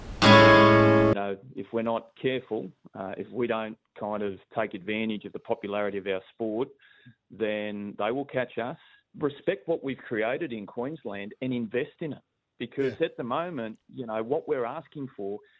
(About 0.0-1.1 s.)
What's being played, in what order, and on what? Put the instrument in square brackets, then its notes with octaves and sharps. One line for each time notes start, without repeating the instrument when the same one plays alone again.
[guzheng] A2 G#3 C#4 C#5